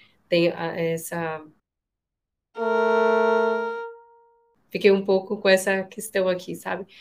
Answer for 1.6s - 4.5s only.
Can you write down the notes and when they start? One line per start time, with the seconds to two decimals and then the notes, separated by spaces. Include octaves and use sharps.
2.60 A3 A#4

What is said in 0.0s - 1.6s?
tenho essa.